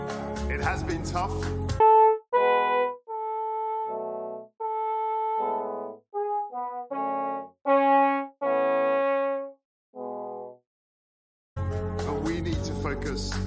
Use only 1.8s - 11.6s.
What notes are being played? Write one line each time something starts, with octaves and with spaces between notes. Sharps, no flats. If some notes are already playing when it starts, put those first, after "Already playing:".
Already playing: A4
B2 G#3 B3 B4
A4
B2 F#3 A3
A4
A2 G#3 B3
G#4
B3
F#2 D3 A3 C#4
C#4
A2 E3 B3 C#4
B2 G#3 B3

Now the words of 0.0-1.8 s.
It has been tough,